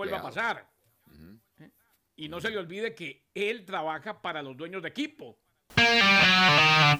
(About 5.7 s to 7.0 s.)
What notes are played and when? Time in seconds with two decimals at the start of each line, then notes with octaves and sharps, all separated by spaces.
5.78 A#3
6.01 G3
6.20 D#3
6.23 F#3
6.48 D3
6.57 D#3
6.82 D3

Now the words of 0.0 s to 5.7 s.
vuelva a pasar. ¿Eh? Y no se le olvide que él trabaja para los dueños de equipo.